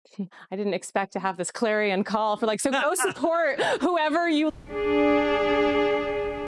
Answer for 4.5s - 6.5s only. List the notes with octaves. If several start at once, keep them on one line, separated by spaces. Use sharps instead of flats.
D4 G#4